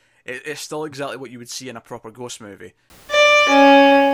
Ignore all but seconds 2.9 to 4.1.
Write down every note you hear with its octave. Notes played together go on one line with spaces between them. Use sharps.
D5
C#4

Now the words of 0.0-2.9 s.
it's still exactly what you would see in a proper ghost movie.